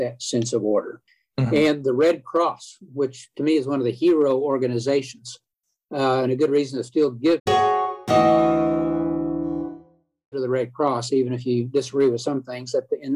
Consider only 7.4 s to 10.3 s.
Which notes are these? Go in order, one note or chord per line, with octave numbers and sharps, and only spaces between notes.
F#4 G#4 C#5
D2 E3 F#4 D#5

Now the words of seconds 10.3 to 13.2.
to the Red Cross, even if you disagree with some things. That in